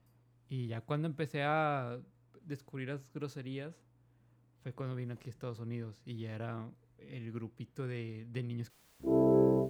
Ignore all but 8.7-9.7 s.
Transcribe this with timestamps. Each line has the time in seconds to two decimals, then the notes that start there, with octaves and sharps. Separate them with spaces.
9.02 C2 C3 G3 E4 A4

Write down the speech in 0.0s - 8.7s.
Y ya cuando empecé a descubrir las groserías, fue cuando vine aquí a Estados Unidos y ya era el grupito de, de niños